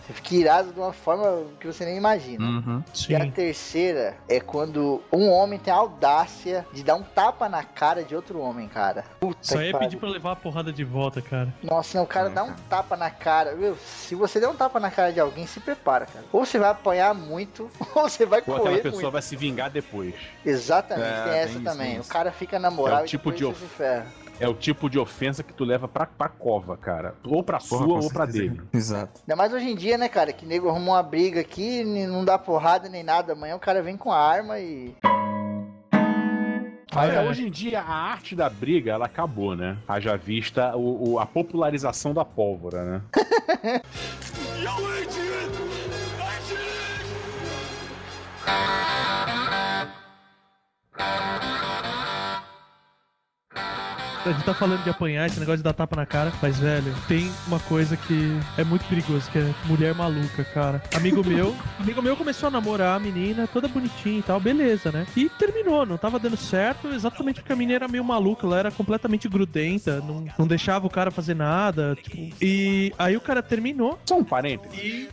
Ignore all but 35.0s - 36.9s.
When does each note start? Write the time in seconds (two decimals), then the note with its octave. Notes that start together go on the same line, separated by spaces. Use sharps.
35.04 G#2 C#5 B5
35.93 G#3 A3 B3 D#4